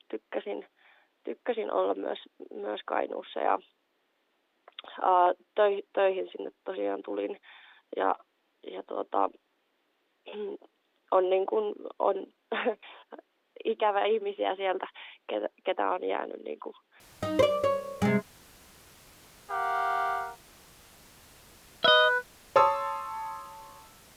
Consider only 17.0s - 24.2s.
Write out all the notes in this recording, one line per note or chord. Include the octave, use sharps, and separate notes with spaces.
D#4
C5 D5
C#5
C3 G#3
G4 A#4 F5 F#5
B4 D#5 E5
C#5 A5 C6 D#6 E6